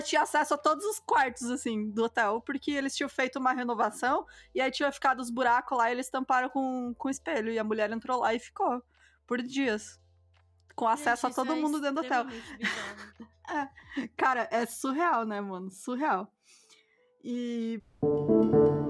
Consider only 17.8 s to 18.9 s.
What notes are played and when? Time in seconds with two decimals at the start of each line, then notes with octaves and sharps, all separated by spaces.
18.03 D3
18.28 A3 E4
18.53 D3